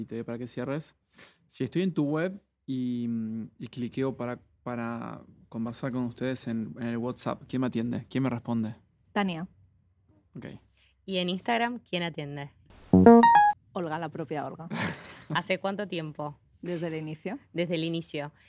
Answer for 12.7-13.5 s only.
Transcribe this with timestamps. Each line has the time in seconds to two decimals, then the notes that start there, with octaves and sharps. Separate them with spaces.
12.93 F#2
13.06 A#3
13.23 A#5
13.35 G#5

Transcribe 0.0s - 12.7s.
te doy para que cierres. Si estoy en tu web y, cliqueo para, para conversar con ustedes en, el WhatsApp. ¿Quién me atiende? ¿Quién me responde? Tania. Ok. ¿Y en Instagram quién atiende?